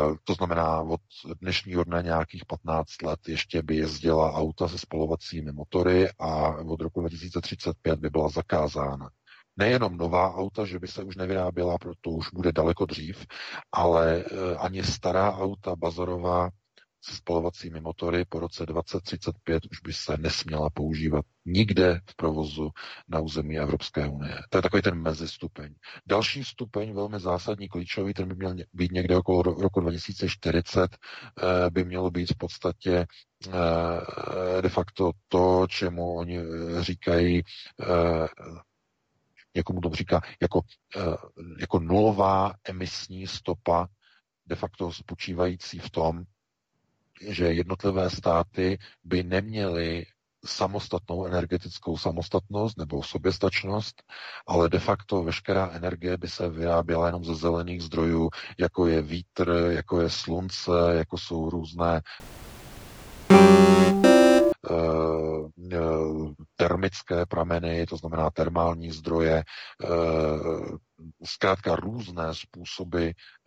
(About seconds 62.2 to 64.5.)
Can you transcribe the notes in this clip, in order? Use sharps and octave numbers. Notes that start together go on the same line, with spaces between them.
F#2 F#3 G3 G4
C4 E4 F4 D5